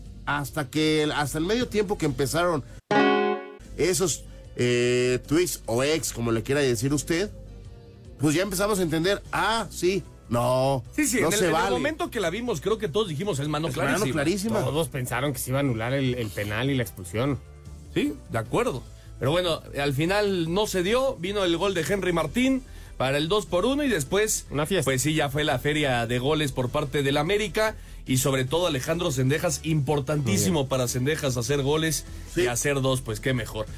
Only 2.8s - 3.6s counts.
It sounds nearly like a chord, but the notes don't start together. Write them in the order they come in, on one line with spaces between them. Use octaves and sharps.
G#3 C#4 F#4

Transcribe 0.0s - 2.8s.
Hasta que, hasta el medio tiempo que empezaron